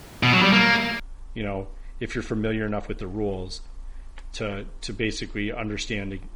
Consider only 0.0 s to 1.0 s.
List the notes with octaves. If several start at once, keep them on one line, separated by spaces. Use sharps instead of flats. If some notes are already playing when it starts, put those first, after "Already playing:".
B2
F#3
G3
A#3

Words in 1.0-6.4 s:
You know, if you're familiar enough with the rules to to basically understand